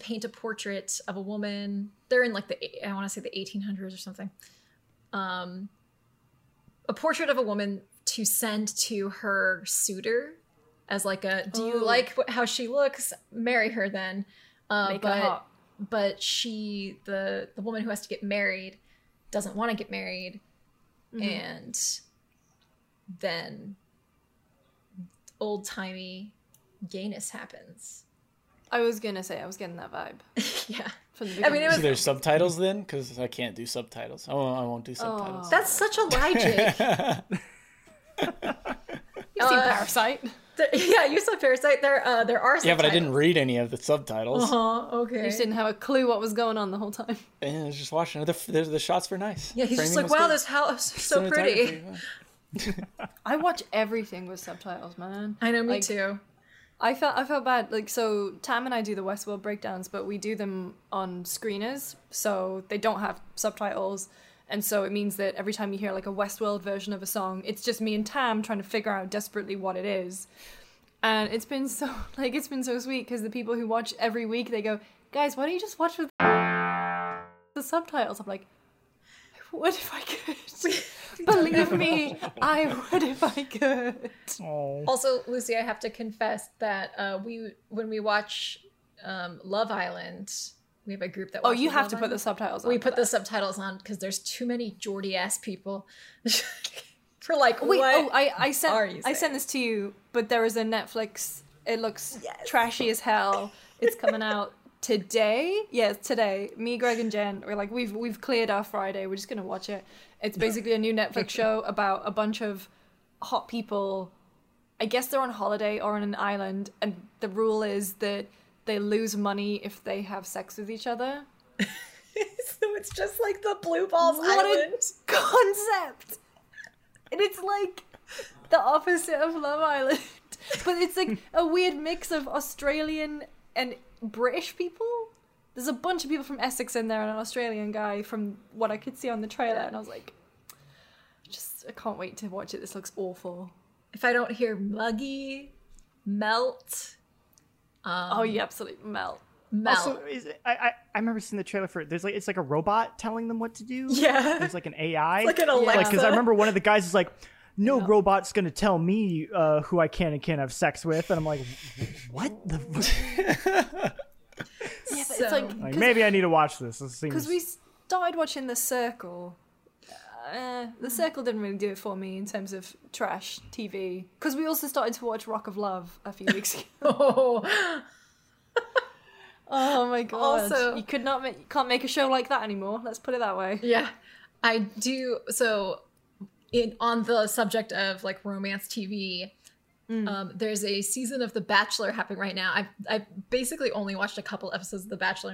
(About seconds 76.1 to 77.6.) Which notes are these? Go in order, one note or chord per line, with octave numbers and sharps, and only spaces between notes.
F2 A3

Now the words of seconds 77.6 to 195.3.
the subtitles? I'm like, what if I could? Believe me, I would if I could. Oh. Also, Lucy, I have to confess that uh, we when we watch um, Love Island, we have a group that. Oh, you have Love to put the subtitles on. We put that. the subtitles on because there's too many Geordie ass people. For like, Wait, what oh, I, I are sent you I sent this to you, but there is a Netflix. It looks trashy as hell. It's coming out today. Yes, today. Me, Greg, and Jen. We're like we've we've cleared our Friday. We're just gonna watch it. It's basically a new Netflix show about a bunch of hot people. I guess they're on holiday or on an island, and the rule is that they lose money if they have sex with each other. so it's just like the Blue Balls What Island. concept! And it's like the opposite of Love Island. But it's like a weird mix of Australian and British people. There's a bunch of people from Essex in there and an Australian guy from what I could see on the trailer, and I was like, just, I can't wait to watch it. This looks awful. If I don't hear muggy, melt, um, oh, you absolutely melt. melt. Also, is it, I, I I remember seeing the trailer for it. There's like it's like a robot telling them what to do. Yeah. There's like an AI. like an Alexa. because I remember one of the guys is like, "No robot's gonna tell me uh, who I can and can't have sex with," and I'm like, "What the?" f-" Yeah, but So- it's like Like, maybe I need to watch this. This seems because we started watching The Circle. Uh, the Circle didn't really do it for me in terms of trash TV. Because we also started to watch Rock of Love a few weeks ago. oh, Oh my god! Also- you could not make, you can't make a show like that anymore. Let's put it that way. yeah. I do. So, in on the subject of like romance TV, um, there's a season of The Bachelor happening right now. I've I've basically only watched a couple episodes of The Bachelor